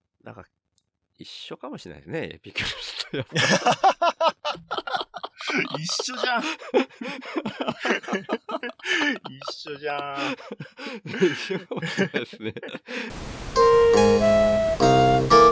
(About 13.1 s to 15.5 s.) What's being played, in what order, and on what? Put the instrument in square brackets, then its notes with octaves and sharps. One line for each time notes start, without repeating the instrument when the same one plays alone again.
[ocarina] A#4 [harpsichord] C5
[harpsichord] G#2 G#5
[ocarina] E5
[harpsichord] C2 D#4 [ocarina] F5
[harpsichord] E3 A#3 A4 [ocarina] D6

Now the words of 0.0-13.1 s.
なんか、一緒かもしれないですね、エピクルス一緒じゃん一緒じゃん一緒かもしれないですね。